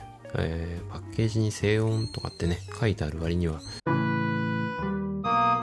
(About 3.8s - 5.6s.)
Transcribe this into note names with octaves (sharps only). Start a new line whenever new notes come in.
A2 C#3 E3 B4
D#2 G3
B1 A#3 D#6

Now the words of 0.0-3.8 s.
えパッケージに静音とかってね、書いてある割には